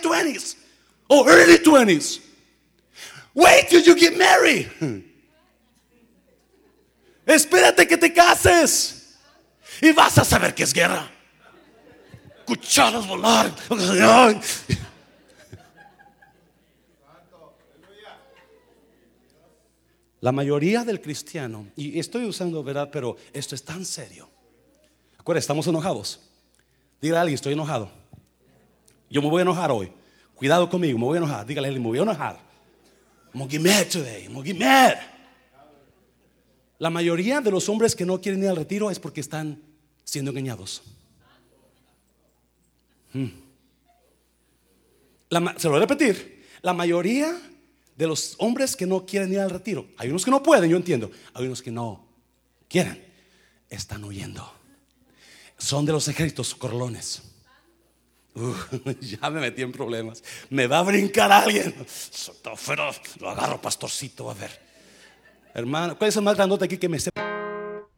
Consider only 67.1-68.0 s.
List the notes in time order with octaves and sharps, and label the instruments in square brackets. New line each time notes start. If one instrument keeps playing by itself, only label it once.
[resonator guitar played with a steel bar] F3 G#3